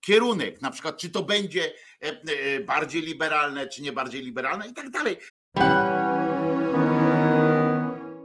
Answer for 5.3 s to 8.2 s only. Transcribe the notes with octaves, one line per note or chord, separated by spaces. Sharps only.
E3 G3 C#4 F#5
D#3 B3